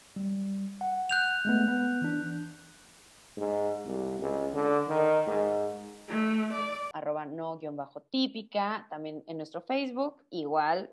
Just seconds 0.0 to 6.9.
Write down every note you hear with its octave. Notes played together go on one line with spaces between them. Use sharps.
G3
F#5
F#6 G6 F7
G#3 A3 B3
B3
E3 D4
G#2
C2
C#2
D3
D#3
G#2
A3
D5